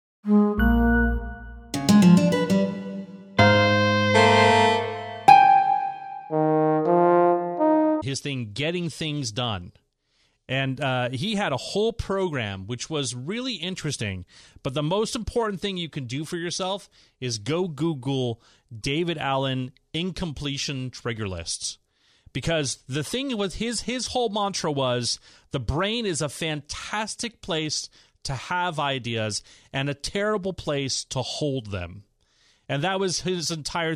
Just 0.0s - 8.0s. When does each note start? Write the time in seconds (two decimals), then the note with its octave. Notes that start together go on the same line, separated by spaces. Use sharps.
0.25 G#3
0.58 A#1 A#3 F#6
1.74 C#3
1.89 G#3
2.02 F3
2.17 D4
2.32 B4
2.50 G3
3.39 G#2 C5 F5
4.15 A3 A#3
5.28 G5 G#5
6.32 D#3
6.86 F3
7.59 D#4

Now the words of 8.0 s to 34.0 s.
his thing getting things done. And uh, he had a whole program which was really interesting. But the most important thing you can do for yourself is go Google David Allen incompletion trigger lists because the thing with his his whole mantra was the brain is a fantastic place to have ideas and a terrible place to hold them. And that was his entire